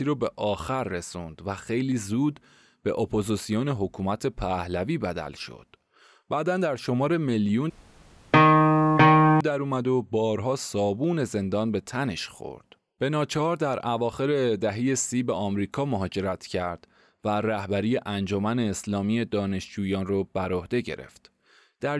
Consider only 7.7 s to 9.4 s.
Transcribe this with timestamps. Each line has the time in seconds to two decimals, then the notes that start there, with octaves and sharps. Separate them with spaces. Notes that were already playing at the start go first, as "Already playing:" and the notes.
8.34 D#3
8.99 D#3